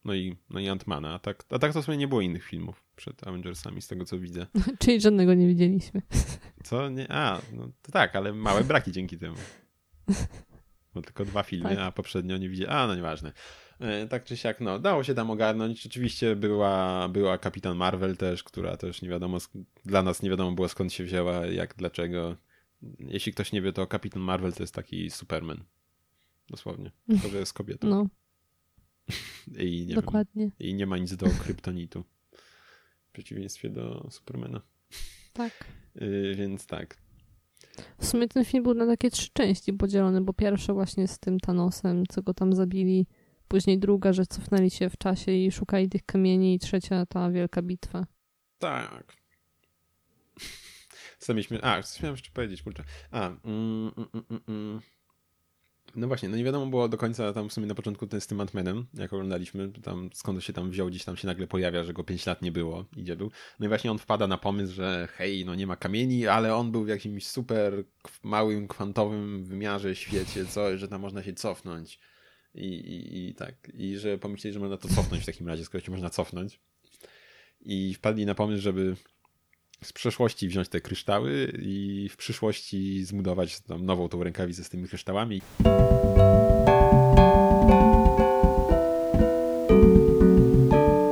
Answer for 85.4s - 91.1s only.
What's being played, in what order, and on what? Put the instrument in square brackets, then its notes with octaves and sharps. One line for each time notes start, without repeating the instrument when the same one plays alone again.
[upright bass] A2
[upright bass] G2 [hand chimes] G4 B4 E5
[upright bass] B2
B2
G2
[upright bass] G2 [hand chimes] G4 B4 E5
[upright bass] A2
A2
C3
[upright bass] B2 [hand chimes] G4 D5 F#5 A5
[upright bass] D3
C3
G3
[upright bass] F#3 [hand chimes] G4 D5 F#5 A5
[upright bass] G3
G3
A3
[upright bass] G3 [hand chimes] G4 C5 F#5 A5
[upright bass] A3
A3
C4
[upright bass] B3 [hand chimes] G4 C5 F#5 A5
[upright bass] C4
B3
[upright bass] C4 [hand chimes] E4 B4 E5
[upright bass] C4
[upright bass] B3 [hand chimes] E4 B4 E5
[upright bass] G3 [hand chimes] A3 C4 F#4 A4
[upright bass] F#3
D3
E3
[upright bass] F#3 [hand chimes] A3 C4 F#4 A4
[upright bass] B2
C3
[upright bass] D3 [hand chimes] D4 A4 D5 A5
[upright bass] F#3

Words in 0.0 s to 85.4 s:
No i, no i Ant-Mana. A tak, a tak to sobie nie było innych filmów przed Avengersami, z tego co widzę. Czyli żadnego nie widzieliśmy. Co? Nie? A, no to tak, ale małe braki dzięki temu. Bo tylko dwa filmy, tak. a poprzednio nie widziałem. A, no nieważne. E, tak czy siak, no, dało się tam ogarnąć. Oczywiście była, była Kapitan Marvel też, która też nie wiadomo, dla nas nie wiadomo było skąd się wzięła, jak, dlaczego. Jeśli ktoś nie wie, to Kapitan Marvel to jest taki Superman. Dosłownie. Że jest kobietą. No. I nie Dokładnie. Wiem, I nie ma nic do kryptonitu. W przeciwieństwie do Supermana. Tak. Yy, więc tak. W sumie ten film był na takie trzy części podzielony, bo pierwsza właśnie z tym Thanosem, co go tam zabili, później druga, że cofnęli się w czasie i szukali tych kamieni i trzecia ta wielka bitwa. Tak. Co mieliśmy? A, coś miałem jeszcze powiedzieć, kurczę. A, mm, mm, mm, mm. No właśnie, no nie wiadomo było do końca tam w sumie na początku ten z tym Ant-Manem, jak oglądaliśmy, tam skąd się tam wziął, gdzieś tam się nagle pojawia, że go 5 lat nie było gdzie był. No i właśnie on wpada na pomysł, że hej, no nie ma kamieni, ale on był w jakimś super małym, kwantowym wymiarze, świecie, coś, że tam można się cofnąć. I, i, i tak, i że pomyśleli, że można to cofnąć w takim razie, skoro się można cofnąć. I wpadli na pomysł, żeby z przeszłości wziąć te kryształy i w przyszłości zbudować tam nową tą rękawicę z tymi kryształami